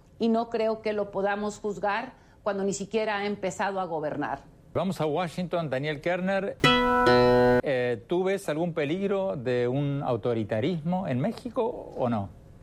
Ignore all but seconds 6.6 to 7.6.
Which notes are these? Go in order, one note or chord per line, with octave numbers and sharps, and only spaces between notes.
B3 B4 E5
B2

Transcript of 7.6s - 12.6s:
Eh, ¿Tú ves algún peligro de un autoritarismo en México o no?